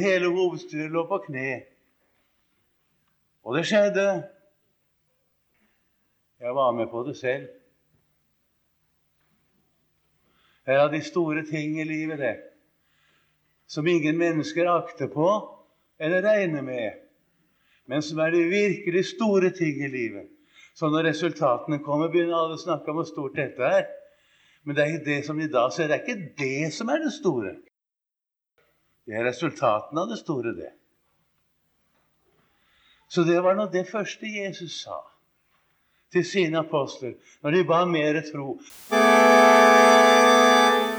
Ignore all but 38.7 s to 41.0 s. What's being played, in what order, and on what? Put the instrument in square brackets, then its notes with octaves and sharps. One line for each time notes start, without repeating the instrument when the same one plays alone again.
[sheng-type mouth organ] A3 B3 G#4 A4 D6